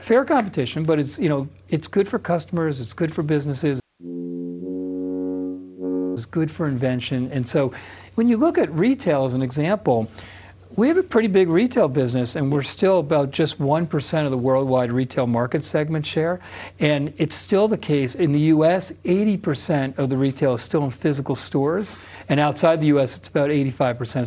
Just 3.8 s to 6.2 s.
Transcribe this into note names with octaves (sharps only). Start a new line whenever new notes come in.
F2
F#2
F#2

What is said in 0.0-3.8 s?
Fair competition, but it's you know it's good for customers. It's good for businesses.